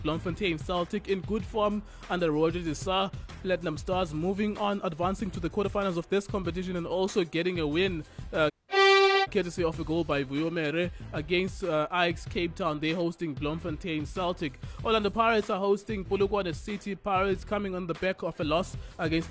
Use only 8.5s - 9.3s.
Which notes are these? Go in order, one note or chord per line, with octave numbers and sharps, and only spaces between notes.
G4